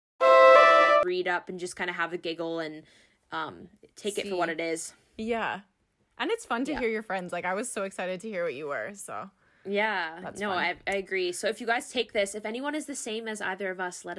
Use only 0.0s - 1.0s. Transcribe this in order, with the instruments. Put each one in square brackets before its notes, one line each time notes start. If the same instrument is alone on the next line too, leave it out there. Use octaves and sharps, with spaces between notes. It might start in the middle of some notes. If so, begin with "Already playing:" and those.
[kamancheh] C5 [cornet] E5
[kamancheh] D5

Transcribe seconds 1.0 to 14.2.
read up and just kind of have a giggle and um, take it for what it is. Yeah. And it's fun to Yeah. hear your friends. Like I was so excited to hear what you were. So Yeah, That's no. I, I agree. So if you guys take this, if anyone is the same as either of us, let